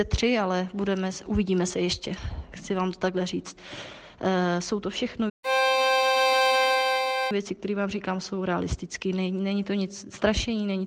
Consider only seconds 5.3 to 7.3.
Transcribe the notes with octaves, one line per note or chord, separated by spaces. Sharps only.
C5 G5